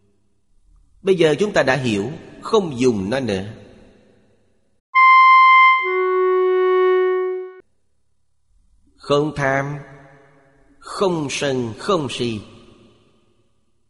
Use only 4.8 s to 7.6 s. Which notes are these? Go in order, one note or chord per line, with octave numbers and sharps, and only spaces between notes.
C6
F#4